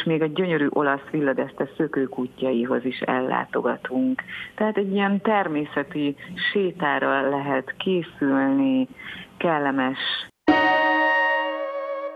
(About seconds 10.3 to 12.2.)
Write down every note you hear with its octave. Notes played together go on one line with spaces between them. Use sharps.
D#4 C#5 F#5 A#5